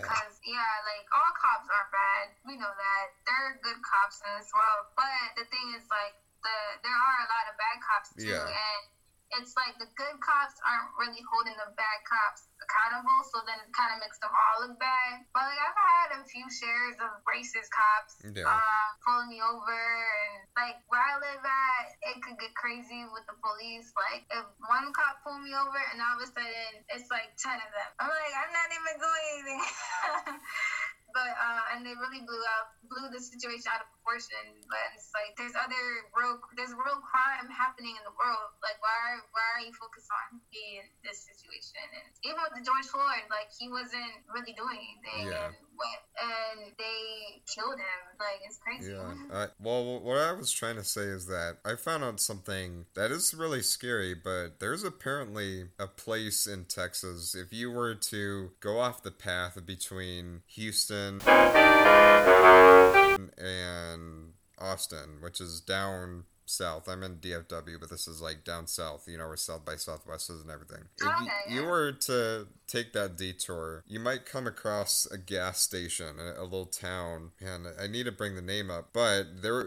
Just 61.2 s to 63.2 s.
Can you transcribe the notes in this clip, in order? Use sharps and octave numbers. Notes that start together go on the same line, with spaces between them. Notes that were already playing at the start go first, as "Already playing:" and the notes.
A#2 C4 C#4 D#4 B4 C#5
D#3 D4 D#4 G4 D5
F3 G#3 D#4 F4 B4 D5
F#2
F#2
G4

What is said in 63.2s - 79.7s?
and Austin, which is down south. I'm in DFW, but this is like down south, you know, where South by Southwest is and everything. If okay, you, you were to take that detour, you might come across a gas station, a, a, little town, and I need to bring the name up, but there